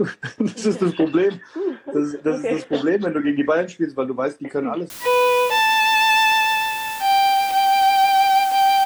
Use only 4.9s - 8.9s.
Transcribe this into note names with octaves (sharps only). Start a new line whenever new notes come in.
B4
A5
G5
G5
G5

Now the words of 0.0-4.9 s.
das ist das Problem. Das, das okay. ist das Problem, wenn du gegen die Bayern spielst, weil du weißt, die können alles.